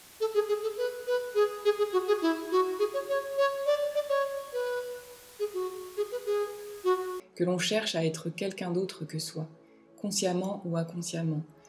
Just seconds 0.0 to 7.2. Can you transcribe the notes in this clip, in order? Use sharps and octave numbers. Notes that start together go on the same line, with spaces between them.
A4
G#4
G#4
A4
B4
B4
G#4
G#4
G#4
F#4
G#4
E4
F#4
G#4
C#5
C#5
C#5
D5
D5
C#5
B4
G#4
F#4
G#4
B4
G#4
F#4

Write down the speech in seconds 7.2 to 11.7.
que l'on cherche à être quelqu'un d'autre que soi, consciemment ou inconsciemment,